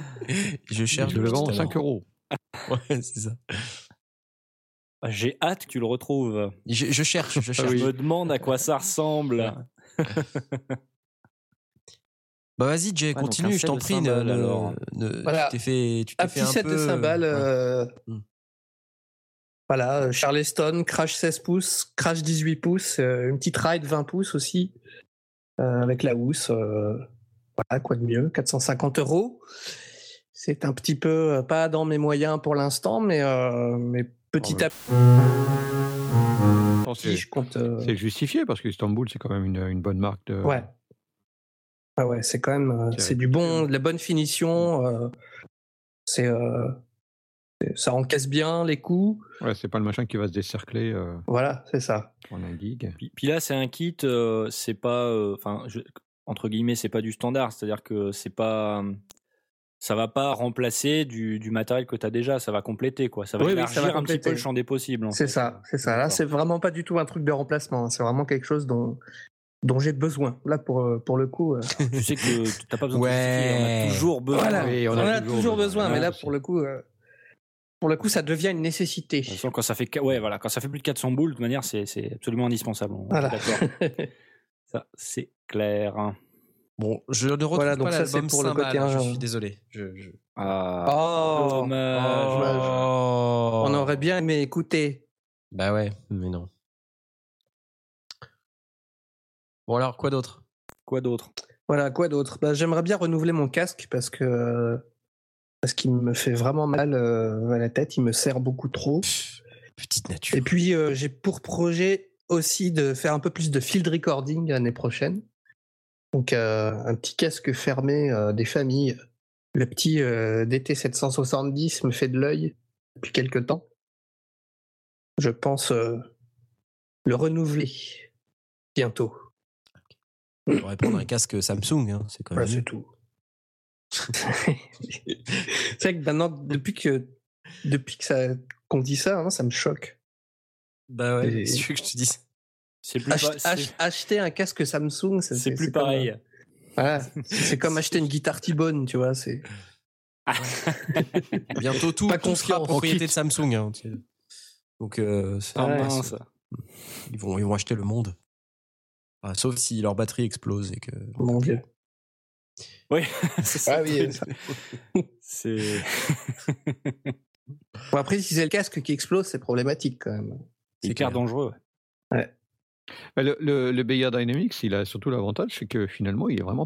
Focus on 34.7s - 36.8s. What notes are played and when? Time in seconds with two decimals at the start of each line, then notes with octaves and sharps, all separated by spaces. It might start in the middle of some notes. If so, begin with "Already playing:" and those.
34.88 B2
35.18 C#3
35.49 C#3
36.08 A#2
36.38 G#2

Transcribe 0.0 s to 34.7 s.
Je cherche. Je le vends tout à 5 l'heure. euros. Ouais, c'est ça. Bah, J'ai hâte que tu le retrouves. Je, je cherche, je cherche. Je me demande à quoi ça ressemble. Bah vas-y, Jay, continue, je t'en prie. Ne, cymbales, ne- alors. ne- Voilà. Tu t'es fait, tu t'es Un fait petit un set peu. de cymbales. ouais. euh, Hmm. Voilà, euh, Charleston, Crash 16 pouces, Crash 18 pouces, euh, une petite ride 20 pouces aussi, euh, avec la housse. euh, voilà, quoi de mieux, 450 euros. C'est un petit peu pas dans mes moyens pour l'instant, mais, euh, mais petit à